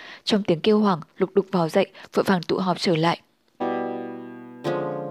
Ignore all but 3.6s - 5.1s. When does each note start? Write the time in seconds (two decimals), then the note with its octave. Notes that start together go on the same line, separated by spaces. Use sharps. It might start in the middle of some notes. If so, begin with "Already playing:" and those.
Already playing: B2 G3 B3 E4
4.64 D3 F3 G#3 C#4